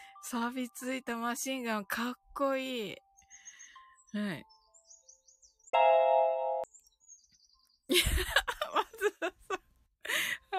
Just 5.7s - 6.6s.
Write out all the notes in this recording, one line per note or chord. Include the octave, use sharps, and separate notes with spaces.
C5 E5 F5 G#5 A#5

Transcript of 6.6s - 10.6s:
いや、松田さん。